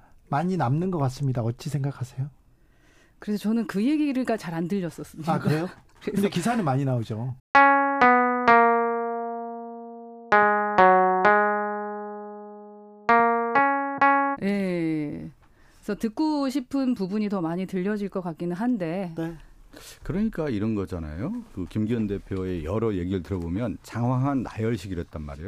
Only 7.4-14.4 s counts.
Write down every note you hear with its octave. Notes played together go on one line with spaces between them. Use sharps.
C#4
B3
A#3
G#3
F#3
G#3
A#3
C#4
C#4